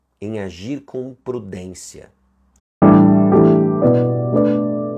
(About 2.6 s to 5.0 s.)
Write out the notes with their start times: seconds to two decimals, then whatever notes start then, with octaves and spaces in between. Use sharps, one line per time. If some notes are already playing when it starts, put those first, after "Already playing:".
2.82 A2 E3 G3 D4 G4
3.32 E3 A3 D4 G4
3.82 B2 B3 E4 B4 D5
4.32 A3 D4 B4 D5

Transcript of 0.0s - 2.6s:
em agir com prudência